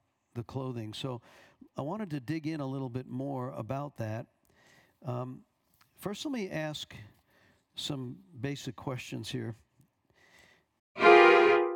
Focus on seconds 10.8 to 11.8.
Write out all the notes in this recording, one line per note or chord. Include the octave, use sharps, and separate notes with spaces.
F4 G4 G#4 A#4 B4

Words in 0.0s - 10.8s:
the clothing. So I wanted to dig in a little bit more about that. Um, first, let me ask some basic questions here,